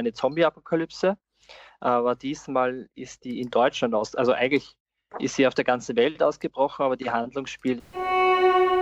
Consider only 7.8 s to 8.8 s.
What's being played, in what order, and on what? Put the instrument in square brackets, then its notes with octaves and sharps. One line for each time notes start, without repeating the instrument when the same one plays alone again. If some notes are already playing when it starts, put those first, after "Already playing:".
[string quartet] F#4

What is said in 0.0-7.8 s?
eine Zombie-Apokalypse. Aber diesmal ist die in Deutschland aus. Also eigentlich ist sie auf der ganzen Welt ausgebrochen, aber die Handlung spielt